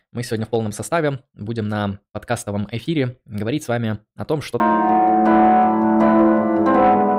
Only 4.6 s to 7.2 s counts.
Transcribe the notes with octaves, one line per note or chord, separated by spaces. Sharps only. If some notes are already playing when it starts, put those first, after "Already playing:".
Already playing: A2 D#4 F4
F#3
A2
A2
F#3 D4 E4
F#3
A2
A2
F3 D4 E4
F3
G#2
G#2
C4
G2 B3
D3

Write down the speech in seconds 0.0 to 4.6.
Мы сегодня в полном составе будем на подкастовом эфире говорить с вами о том, что